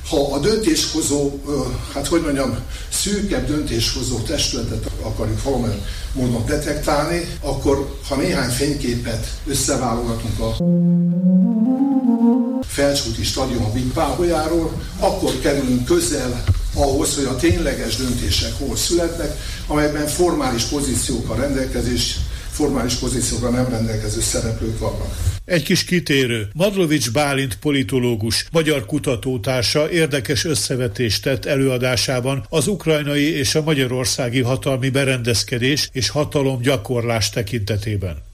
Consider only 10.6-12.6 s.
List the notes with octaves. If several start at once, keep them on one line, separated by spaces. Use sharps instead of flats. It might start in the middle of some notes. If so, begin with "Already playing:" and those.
Already playing: F3
F#3
A#3
A3
C4
C#4
C4
A#3
A#3
C4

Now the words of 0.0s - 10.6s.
Ha a döntéshozó, hát hogy mondjam, szűkebb döntéshozó testületet akarjuk valamilyen módon detektálni, akkor ha néhány fényképet összeválogatunk a